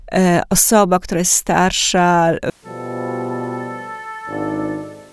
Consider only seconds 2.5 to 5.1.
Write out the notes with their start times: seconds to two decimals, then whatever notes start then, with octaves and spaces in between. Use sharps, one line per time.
2.65 B2 F3 G3 A4
4.27 G#1 G#2 D4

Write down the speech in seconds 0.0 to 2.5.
osoba, która jest starsza,